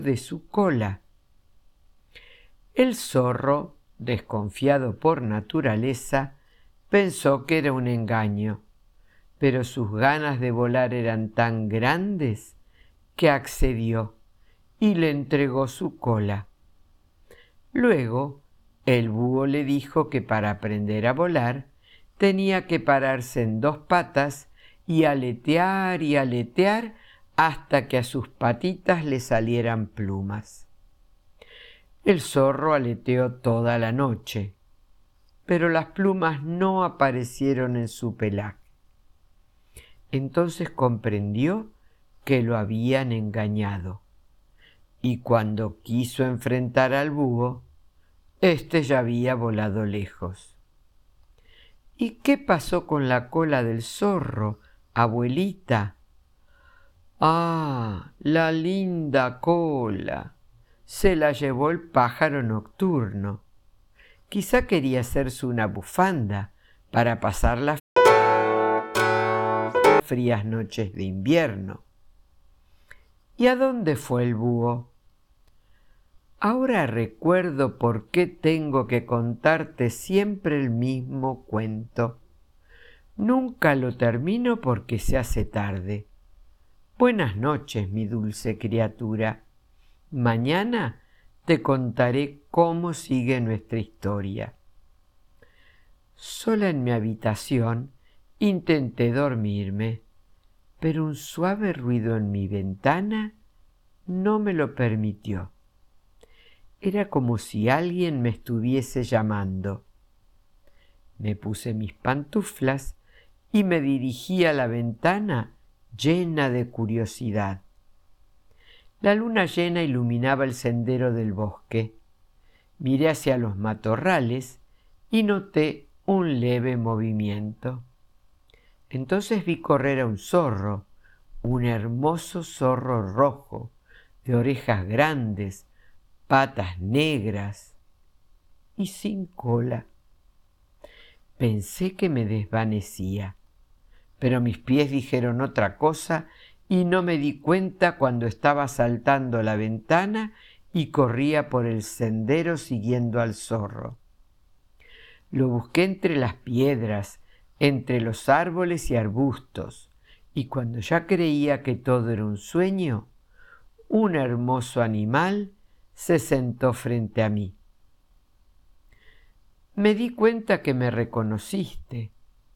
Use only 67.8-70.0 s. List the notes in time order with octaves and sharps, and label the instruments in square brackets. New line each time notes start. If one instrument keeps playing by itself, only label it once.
[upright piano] B4
[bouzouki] A2 F#3 A3 [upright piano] A4
[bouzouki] A2 F#3 A3
[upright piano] B4
[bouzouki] D#3 G#3 C#4 [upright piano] A4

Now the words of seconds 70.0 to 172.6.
frías noches de invierno. ¿Y a dónde fue el búho? Ahora recuerdo por qué tengo que contarte siempre el mismo cuento. Nunca lo termino porque se hace tarde. Buenas noches, mi dulce criatura. Mañana te contaré cómo sigue nuestra historia. Sola en mi habitación intenté dormirme, pero un suave ruido en mi ventana no me lo permitió. Era como si alguien me estuviese llamando. Me puse mis pantuflas y me dirigí a la ventana llena de curiosidad. La luna llena iluminaba el sendero del bosque. Miré hacia los matorrales y noté un leve movimiento. Entonces vi correr a un zorro, un hermoso zorro rojo, de orejas grandes, patas negras y sin cola. Pensé que me desvanecía pero mis pies dijeron otra cosa y no me di cuenta cuando estaba saltando la ventana y corría por el sendero siguiendo al zorro. Lo busqué entre las piedras, entre los árboles y arbustos, y cuando ya creía que todo era un sueño, un hermoso animal se sentó frente a mí. Me di cuenta que me reconociste,